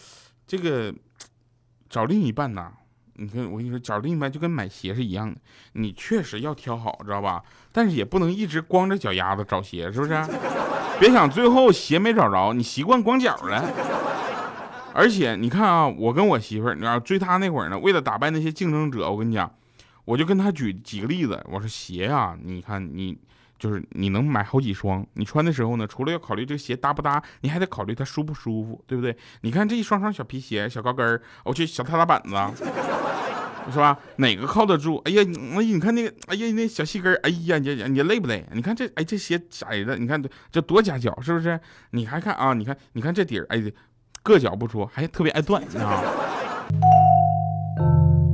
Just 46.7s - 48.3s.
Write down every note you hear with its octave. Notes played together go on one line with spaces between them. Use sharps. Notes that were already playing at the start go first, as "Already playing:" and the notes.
Already playing: G#2 D#3
F#5
F5
F2 C3 D#3